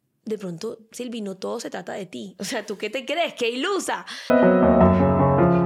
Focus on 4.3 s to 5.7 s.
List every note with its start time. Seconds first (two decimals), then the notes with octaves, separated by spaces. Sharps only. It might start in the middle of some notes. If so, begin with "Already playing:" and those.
Already playing: B3 C4 D#5 E5
4.42 F#3
4.62 D#2
4.81 F#2 E5
5.00 C#3
5.19 C#3
5.38 F3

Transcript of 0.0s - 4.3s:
de pronto, Silvi, no todo se trata de ti. O sea, ¿tú qué te crees? ¡Qué ilusa!